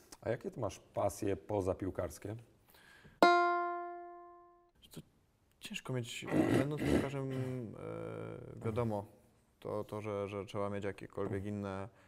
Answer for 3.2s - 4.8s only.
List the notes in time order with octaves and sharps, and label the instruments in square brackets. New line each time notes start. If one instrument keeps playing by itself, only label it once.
[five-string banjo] F4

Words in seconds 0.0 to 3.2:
A jakie ty masz pasje poza piłkarskie?